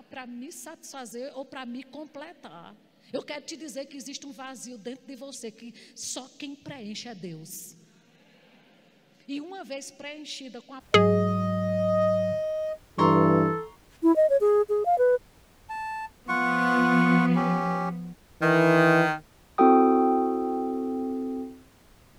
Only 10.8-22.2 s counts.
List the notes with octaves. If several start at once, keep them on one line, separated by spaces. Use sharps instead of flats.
G#2 F#3 G#4 D#5
G2 E3 A4 A#5 C6 C#6
E4
D#5
C#5
G#4
G#4
F5
B4
A5
F3 B3 F4 F#5 C#6
C#4 G4
D#3 E3
C4 E4 F#4 A4 G5 D#6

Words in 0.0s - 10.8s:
para me satisfazer ou para me completar. Eu quero te dizer que existe um vazio dentro de você que só quem preenche é Deus. E uma vez preenchida com a